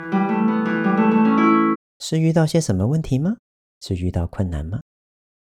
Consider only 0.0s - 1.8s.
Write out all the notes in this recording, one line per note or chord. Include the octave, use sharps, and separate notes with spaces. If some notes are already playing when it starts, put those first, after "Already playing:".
Already playing: E3
G3
A3
B3
E3
G3
A3
A3
C#4
E4